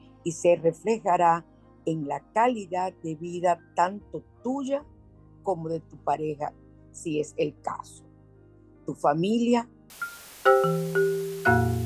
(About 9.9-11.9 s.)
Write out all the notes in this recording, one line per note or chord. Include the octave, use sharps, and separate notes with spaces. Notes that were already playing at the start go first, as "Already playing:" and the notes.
F6
G4 C5 G5 E6
E3
G4
F2 A#2 A#3 F#4 F5 F#6